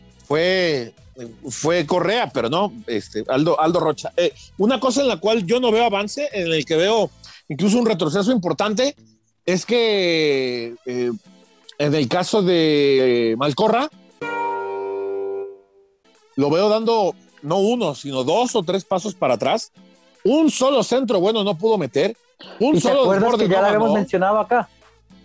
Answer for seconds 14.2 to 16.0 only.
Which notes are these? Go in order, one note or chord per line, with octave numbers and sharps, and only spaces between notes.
G2 A#4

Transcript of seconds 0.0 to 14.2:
fue, fue Correa, pero no, este, Aldo, Aldo Rocha. Eh, una cosa en la cual yo no veo avance, en el que veo incluso un retroceso importante, es que eh, en el caso de Malcorra,